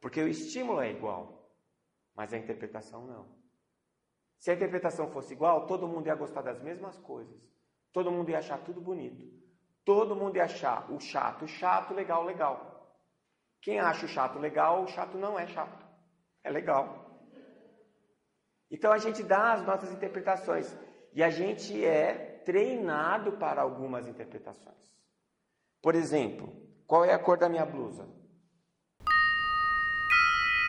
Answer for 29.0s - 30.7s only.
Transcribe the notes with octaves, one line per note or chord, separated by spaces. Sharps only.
D#6 A#6
E6 F6 B6 D#7